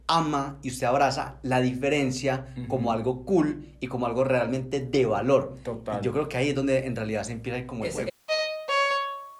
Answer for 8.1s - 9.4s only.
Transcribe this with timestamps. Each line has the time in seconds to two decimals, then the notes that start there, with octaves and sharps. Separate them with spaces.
8.29 D#5
8.69 C#5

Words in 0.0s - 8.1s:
ama y usted abraza la diferencia como algo cool y como algo realmente de valor. Total. Yo creo que ahí es donde en realidad se empieza como el Es, juego.